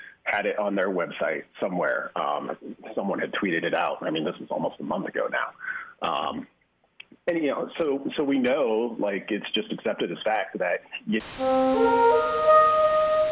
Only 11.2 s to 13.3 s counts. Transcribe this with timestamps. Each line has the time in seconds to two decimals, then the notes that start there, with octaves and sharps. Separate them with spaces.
11.39 C4
11.75 A#4
12.11 D#5
12.48 D#5
12.83 D#5